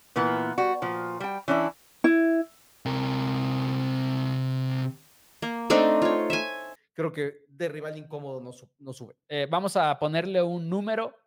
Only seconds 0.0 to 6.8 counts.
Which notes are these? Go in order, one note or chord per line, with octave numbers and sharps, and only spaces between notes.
A#2 E3 A#3 B3
G3 F#4
A#2 F3
G3 G5
E3 C#4 D4 E4
E4
C3 A#4
A#3
A3 C4 D4 D#4
F4 C#5
E5 G#5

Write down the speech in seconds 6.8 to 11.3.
creo que de rival incómodo no, no sube. Eh, vamos a ponerle un número.